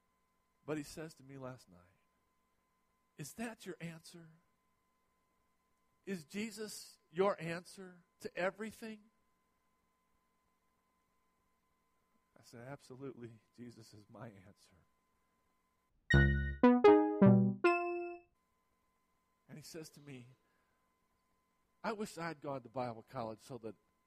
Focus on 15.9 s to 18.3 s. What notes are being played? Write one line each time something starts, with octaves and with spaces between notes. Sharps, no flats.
C#2 F#6 A#6
B3
D#4 G#4
B2 G3
F4 E7